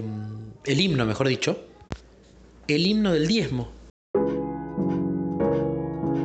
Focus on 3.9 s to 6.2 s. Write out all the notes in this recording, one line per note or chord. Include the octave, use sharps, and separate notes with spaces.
C#2 C#3 E3 G#4 B4
F#2 C#3 E3
C#2 C#3 E3 A#4 C#5
C#3 E3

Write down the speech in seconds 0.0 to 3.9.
Mm, el himno, mejor dicho. El himno del diezmo.